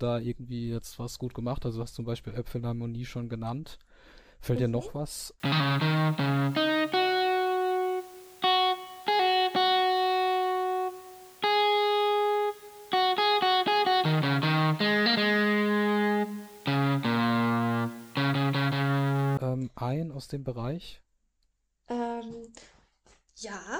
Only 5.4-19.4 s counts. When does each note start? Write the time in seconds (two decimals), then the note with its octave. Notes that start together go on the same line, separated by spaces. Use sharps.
5.45 C#3
5.52 D#3
5.60 C#3
5.81 D#3
6.19 C#3
6.56 D#4
6.94 F#4
8.44 F#4
9.08 G#4
9.19 F#4
9.56 F#4
11.44 G#4
12.93 F#4
13.18 G#4
13.42 F#4
13.68 G#4
13.86 F#4
14.05 D#3
14.23 C#3
14.43 D#3
14.80 G#3
15.06 A#3
15.17 G#3
16.67 C#3
17.05 A#2
18.17 C#3
18.35 C#3
18.55 C#3
18.72 C#3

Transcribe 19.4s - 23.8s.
ähm, ein aus dem Bereich? Ähm, ja,